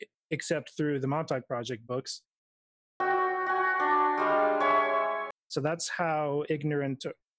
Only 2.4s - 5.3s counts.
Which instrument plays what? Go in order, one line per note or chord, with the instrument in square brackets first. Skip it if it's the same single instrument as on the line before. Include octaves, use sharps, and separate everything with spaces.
[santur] F#4 G5 E6
F#4 G#5
D4
G3 G#3 F5
C#5 E5 G#5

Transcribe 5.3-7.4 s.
So that's how ignorant